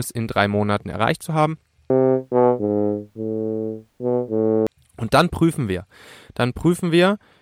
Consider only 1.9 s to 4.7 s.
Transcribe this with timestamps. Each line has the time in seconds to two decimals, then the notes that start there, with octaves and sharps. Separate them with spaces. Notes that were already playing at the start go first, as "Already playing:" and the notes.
Already playing: C3
2.32 B2
2.60 G#2
3.17 A2
4.01 B2
4.30 A2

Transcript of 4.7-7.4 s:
Und dann prüfen wir. Dann prüfen wir,